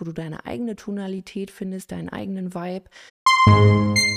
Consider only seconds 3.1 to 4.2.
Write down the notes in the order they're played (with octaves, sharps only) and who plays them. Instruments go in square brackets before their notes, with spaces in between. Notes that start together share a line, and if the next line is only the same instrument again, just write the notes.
[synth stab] C6
G#2
C7